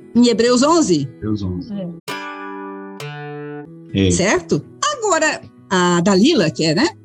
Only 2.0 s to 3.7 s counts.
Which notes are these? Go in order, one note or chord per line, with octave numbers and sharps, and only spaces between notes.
G3 D4 G#5
D3